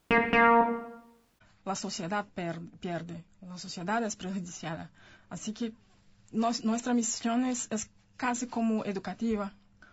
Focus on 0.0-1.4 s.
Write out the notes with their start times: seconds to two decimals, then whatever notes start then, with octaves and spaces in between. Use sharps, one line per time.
0.11 A#3
0.33 A#3